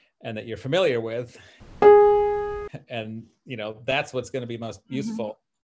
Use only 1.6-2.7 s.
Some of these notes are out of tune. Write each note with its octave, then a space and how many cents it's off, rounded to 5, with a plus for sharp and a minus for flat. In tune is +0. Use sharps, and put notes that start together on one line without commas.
G#4 -10